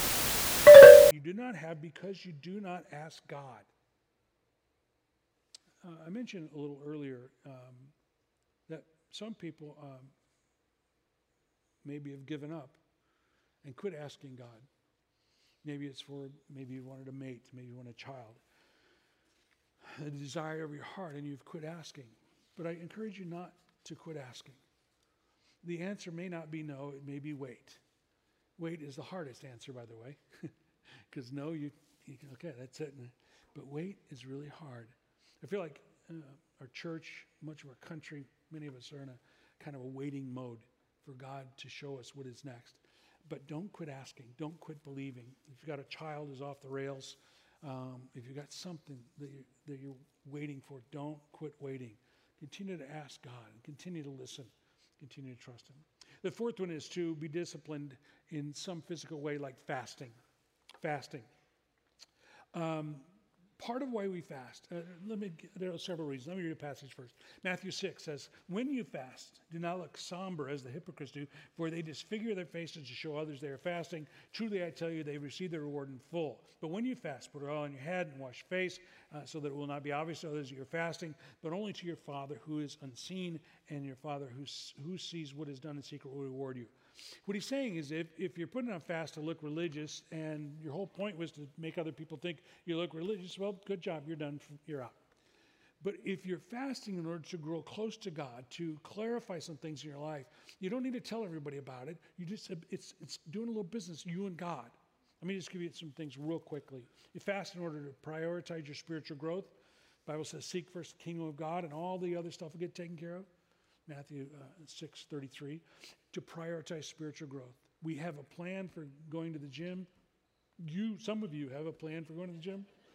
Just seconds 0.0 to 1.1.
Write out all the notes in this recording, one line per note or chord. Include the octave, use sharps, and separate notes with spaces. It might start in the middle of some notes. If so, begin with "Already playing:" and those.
D5
C#5
B4 D5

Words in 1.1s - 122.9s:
You do not have because you do not ask God. Uh, I mentioned a little earlier um, that some people um, maybe have given up and quit asking God. Maybe it's for, maybe you wanted a mate, maybe you want a child. A desire of your heart, and you've quit asking. But I encourage you not to quit asking. The answer may not be no, it may be wait. Wait is the hardest answer, by the way, because no, you, you, okay, that's it. But wait is really hard. I feel like uh, our church, much of our country, many of us are in a kind of a waiting mode for God to show us what is next. But don't quit asking. Don't quit believing. If you've got a child who's off the rails, um, if you've got something that, you, that you're waiting for, don't quit waiting. Continue to ask God and continue to listen continue to trust Him. The fourth one is to be disciplined in some physical way, like fasting. Fasting. Um, part of why we fast, uh, let me, there are several reasons. Let me read a passage first. Matthew 6 says, When you fast, do not look somber as the hypocrites do, for they disfigure their faces to show others they are fasting. Truly, I tell you, they receive their reward in full. But when you fast, put oil on your head and wash your face, uh, so that it will not be obvious to others that you're fasting, but only to your Father who is unseen, and your Father who, who sees what is done in secret will reward you. What he's saying is if, if you're putting on fast to look religious and your whole point was to make other people think you look religious, well, good job, you're done, you're out. But if you're fasting in order to grow close to God, to clarify some things in your life, you don't need to tell everybody about it. You just it's it's doing a little business, you and God. Let me just give you some things real quickly. You fast in order to prioritize your spiritual growth. The Bible says, seek first the kingdom of God, and all the other stuff will get taken care of. Matthew uh, 6 33. To prioritize spiritual growth. We have a plan for going to the gym. You, some of you have a plan for going to the gym.